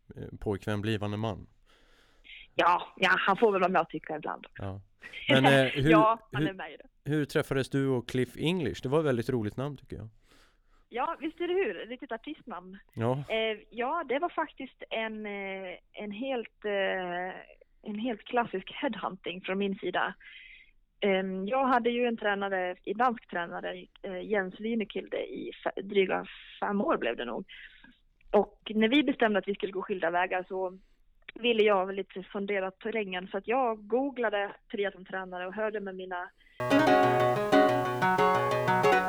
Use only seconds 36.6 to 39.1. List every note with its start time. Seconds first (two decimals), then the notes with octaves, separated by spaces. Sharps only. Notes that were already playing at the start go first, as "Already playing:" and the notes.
Already playing: B2
36.70 G#3 C#4
36.79 D#4
36.86 G#3 C#4 F#4
37.03 B2
37.20 B2
37.36 G#3
37.52 G#3 C#4 F#4
37.69 B2
37.85 B2
38.02 F#3
38.18 F#3 G#4 C#5
38.35 B2
38.51 B2
38.68 F#3
38.83 F#3 G#4 C#5
38.92 F#4 B4